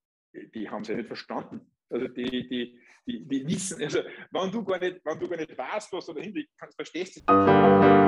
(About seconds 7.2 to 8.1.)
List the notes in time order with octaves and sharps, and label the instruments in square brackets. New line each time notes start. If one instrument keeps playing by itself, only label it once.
[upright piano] G2 D#6
D3 G3 A#3
G2
D3 G3 A#3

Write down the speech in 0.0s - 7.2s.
die haben es ja nicht verstanden. Also die, die, die, die wissen, also wenn du gar nicht, wenn du gar nicht weißt, was da dahinter liegt, verstehst du